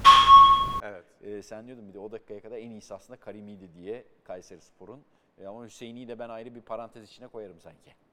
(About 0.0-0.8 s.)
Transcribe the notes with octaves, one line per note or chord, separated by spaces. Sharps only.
C#6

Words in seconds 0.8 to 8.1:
Evet. E, sen diyordun bir de o dakikaya kadar en iyisi aslında Karimi'ydi diye Kayseri Spor'un. E, ama Hüseyin'i de ben ayrı bir parantez içine koyarım sanki.